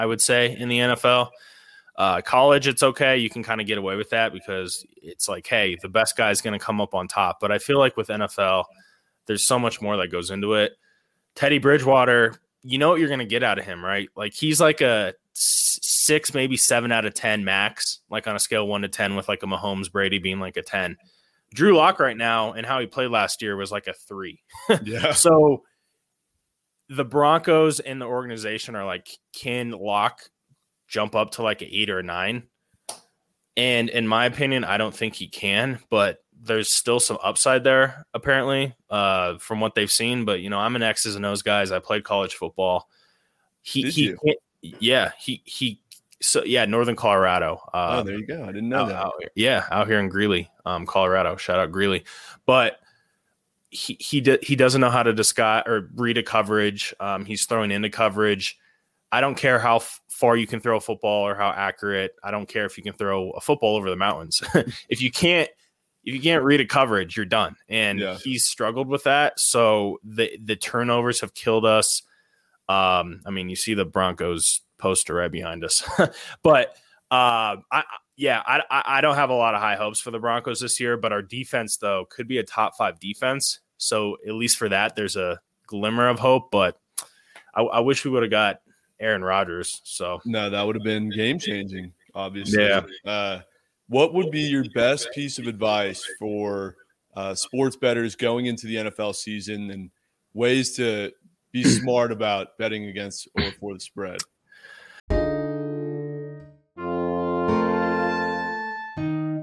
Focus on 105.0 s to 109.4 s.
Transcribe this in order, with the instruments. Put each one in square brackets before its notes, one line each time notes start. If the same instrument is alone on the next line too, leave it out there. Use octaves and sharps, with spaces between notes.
[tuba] D3 [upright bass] D4 [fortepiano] D#4 [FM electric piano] F4 G#4
[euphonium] F2 [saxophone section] F4
[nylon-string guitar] A3 A#3 A#4 [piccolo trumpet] A5
[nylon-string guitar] D#3 D#4